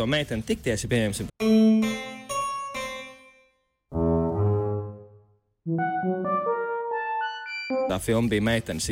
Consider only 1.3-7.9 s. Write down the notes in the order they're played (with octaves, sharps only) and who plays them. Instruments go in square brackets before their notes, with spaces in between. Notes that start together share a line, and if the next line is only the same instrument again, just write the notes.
[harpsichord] A3
C4
C#5
C4
[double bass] E2
G#2
[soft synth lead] E3
F#5
F#3
D5
A#4
A5
F#6
D7
C4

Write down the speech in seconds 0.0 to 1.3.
meiteni tikties, ja pieņemsim,